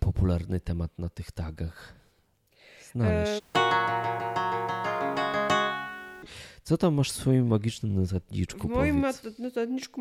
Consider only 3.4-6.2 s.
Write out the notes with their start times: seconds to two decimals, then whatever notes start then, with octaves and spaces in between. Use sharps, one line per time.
3.55 A#2 F#4
3.71 F#3
3.87 A#2
4.04 A#2
4.20 A#2
4.36 F#3
4.52 A#2
4.69 F#3
4.84 G#3 F4
5.01 C#3
5.17 G#3 F#4
5.34 G#3
5.50 G#3 F#4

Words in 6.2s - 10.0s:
E, Co tam masz w swoim magicznym notatniczku? w moim powiedz? notatniczku